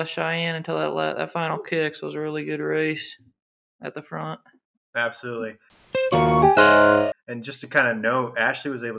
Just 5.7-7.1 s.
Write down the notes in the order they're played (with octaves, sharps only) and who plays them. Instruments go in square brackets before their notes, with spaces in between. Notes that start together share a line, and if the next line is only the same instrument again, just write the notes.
[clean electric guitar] C5
[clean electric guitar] D#2 F#4 [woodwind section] F4 A#4 C#6
[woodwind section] G4 [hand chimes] G#5
[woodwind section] G#2 [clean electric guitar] C#5 D#5 E5 [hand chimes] C6 F6 F#6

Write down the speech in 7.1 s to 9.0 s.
and just to kind of note, Ashley was able